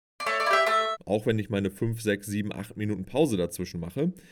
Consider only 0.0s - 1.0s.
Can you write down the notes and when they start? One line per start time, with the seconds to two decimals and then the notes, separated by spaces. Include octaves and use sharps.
0.20 D5
0.26 A3 C#5
0.40 D5
0.46 E4
0.51 G4 E5
0.66 A3 E5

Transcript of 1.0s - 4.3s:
Auch wenn ich meine 5, 6, 7, 8 Minuten Pause dazwischen mache.